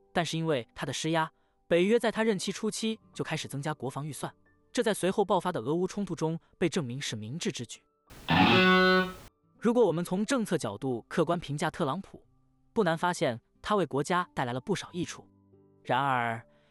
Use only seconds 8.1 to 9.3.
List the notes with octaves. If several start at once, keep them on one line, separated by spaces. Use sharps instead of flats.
E2
F#2
A2
A#2
F#3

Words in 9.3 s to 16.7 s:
如果我们从政策角度客观评价特朗普，不难发现他为国家带来了不少益处。然而，